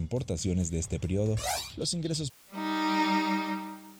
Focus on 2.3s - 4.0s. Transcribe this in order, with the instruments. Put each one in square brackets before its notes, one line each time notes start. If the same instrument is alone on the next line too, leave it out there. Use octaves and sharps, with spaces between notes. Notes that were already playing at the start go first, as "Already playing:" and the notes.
[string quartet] G3 D#4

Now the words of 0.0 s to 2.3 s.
importaciones de este periodo. Los ingresos